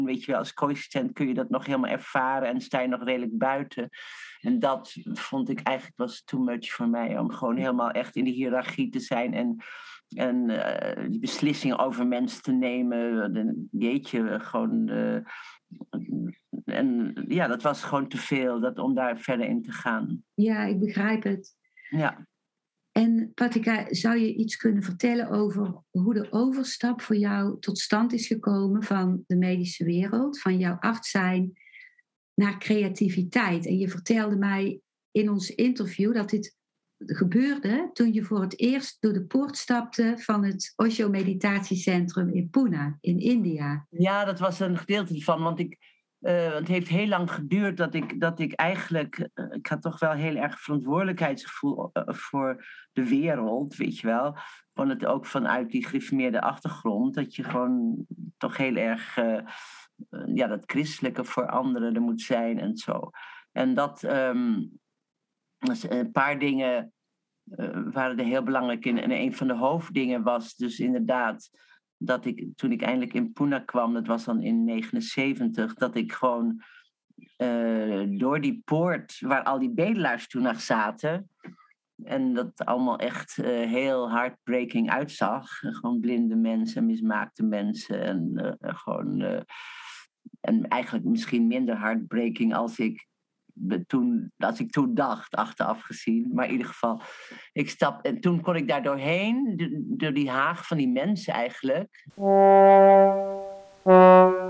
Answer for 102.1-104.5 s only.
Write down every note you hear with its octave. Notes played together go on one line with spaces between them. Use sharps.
G3
F#3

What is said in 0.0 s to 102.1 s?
Weet je wel, als co-assistent kun je dat nog helemaal ervaren en sta je nog redelijk buiten. En dat vond ik eigenlijk was too much voor mij, om gewoon helemaal echt in de hiërarchie te zijn en en uh, die beslissingen over mensen te nemen. Jeetje, gewoon. Uh, en ja, dat was gewoon te veel dat, om daar verder in te gaan. Ja, ik begrijp het. Ja. En Patika, zou je iets kunnen vertellen over hoe de overstap voor jou tot stand is gekomen van de medische wereld, van jouw arts zijn naar creativiteit? En je vertelde mij in ons interview dat dit gebeurde toen je voor het eerst door de poort stapte van het Osho Meditatiecentrum in Pune, in India. Ja, dat was een gedeelte van, want ik, uh, het heeft heel lang geduurd dat ik, dat ik eigenlijk, uh, ik had toch wel heel erg verantwoordelijkheidsgevoel uh, voor de wereld, weet je wel. Van het ook vanuit die gereformeerde achtergrond, dat je gewoon toch heel erg, ja, dat christelijke voor anderen er moet zijn en zo. En dat, um, een paar dingen waren er heel belangrijk in. En een van de hoofddingen was dus inderdaad dat ik toen ik eindelijk in Pune kwam, dat was dan in 79, dat ik gewoon uh, door die poort waar al die bedelaars toen nog zaten. En dat allemaal echt uh, heel heartbreaking uitzag. Gewoon blinde mensen, mismaakte mensen. En gewoon. en eigenlijk misschien minder heartbreaking als ik toen, als ik toen dacht, achteraf gezien. Maar in ieder geval, ik stap. En toen kon ik daar doorheen, door die haag van die mensen eigenlijk.